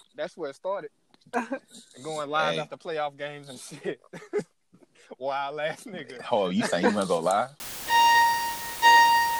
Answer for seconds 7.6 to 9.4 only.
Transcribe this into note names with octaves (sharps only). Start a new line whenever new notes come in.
A#5
A#5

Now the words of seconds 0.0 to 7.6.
That's where it started. Going live Hey. after playoff games and shit. Wild ass nigga. real. Oh, you saying you wanna go live?